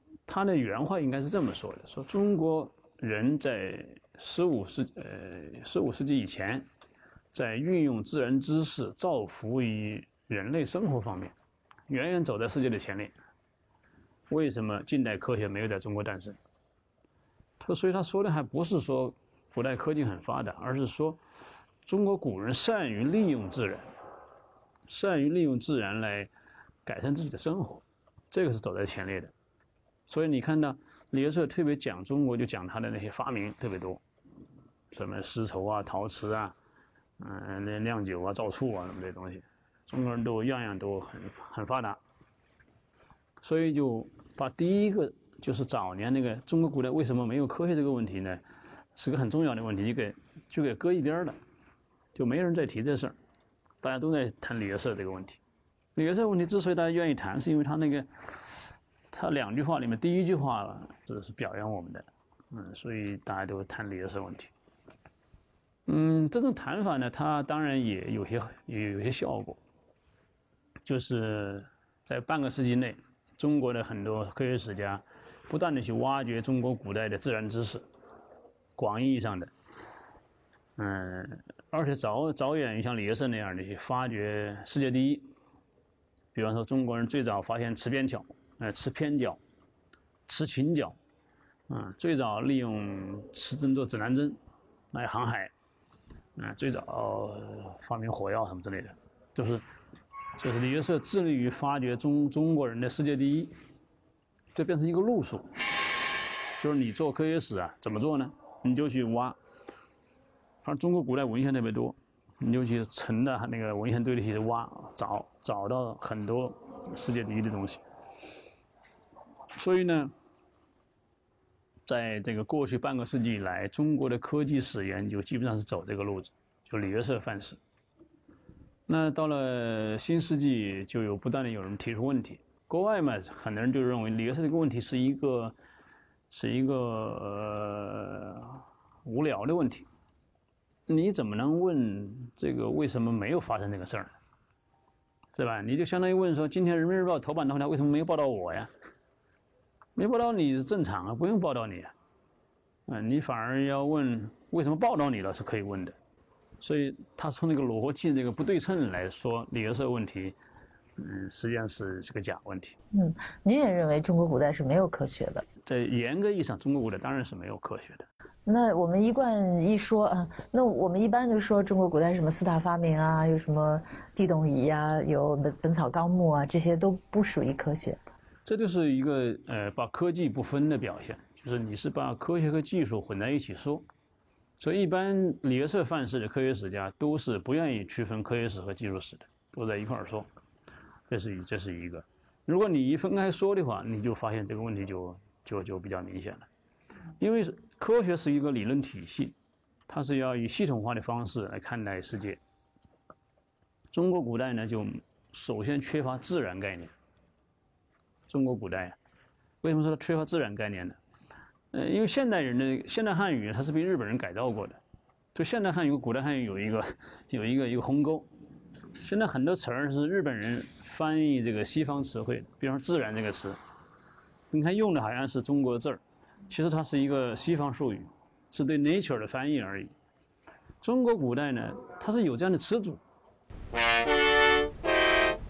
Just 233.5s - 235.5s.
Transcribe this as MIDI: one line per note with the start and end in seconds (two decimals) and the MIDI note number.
233.74 233.99 46
234.05 234.63 62
234.05 234.63 66
234.05 234.63 69
234.85 235.30 57
234.85 235.30 64
234.85 235.30 66
234.85 235.30 67
234.85 235.30 72
234.85 235.30 75